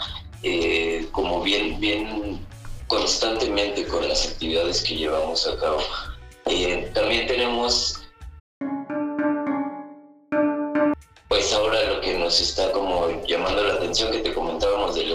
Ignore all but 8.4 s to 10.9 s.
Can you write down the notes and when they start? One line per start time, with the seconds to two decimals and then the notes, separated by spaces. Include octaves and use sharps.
8.61 C#4
8.90 D4
9.19 D4
9.47 C#4
10.32 D4
10.75 D4